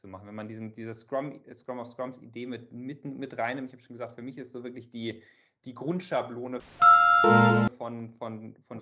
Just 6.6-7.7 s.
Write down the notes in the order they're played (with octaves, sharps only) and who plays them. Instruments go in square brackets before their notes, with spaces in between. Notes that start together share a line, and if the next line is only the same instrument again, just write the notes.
[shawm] F5 [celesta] E6
[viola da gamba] A#2 G#3 [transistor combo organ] F4 A4 A#4